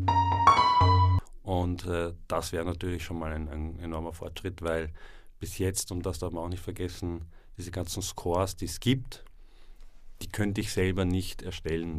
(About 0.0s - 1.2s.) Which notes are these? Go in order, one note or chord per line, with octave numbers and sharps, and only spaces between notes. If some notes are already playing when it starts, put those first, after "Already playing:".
Already playing: F#2
A#5
A#5
C#6
B5
F#2 B5